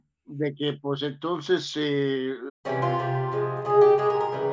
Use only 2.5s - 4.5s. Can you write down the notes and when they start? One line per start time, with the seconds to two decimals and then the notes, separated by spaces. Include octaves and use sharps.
2.65 C3 E3 G3 C#4
2.82 F4
2.99 C3 G3
3.32 C3 F3 G#3
3.65 C#3 F3 G#3 G#4
3.81 G4
3.98 A#2 G#3 G#4
4.10 A#4
4.21 A#4
4.32 C#3 E3 G3